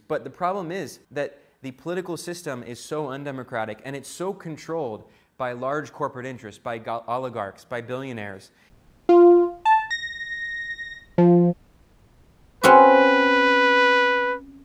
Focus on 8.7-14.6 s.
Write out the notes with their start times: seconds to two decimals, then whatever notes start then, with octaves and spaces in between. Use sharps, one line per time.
9.09 F4
9.65 A5
9.91 A#6
11.18 F3
12.64 C4 C#4 F#4 B4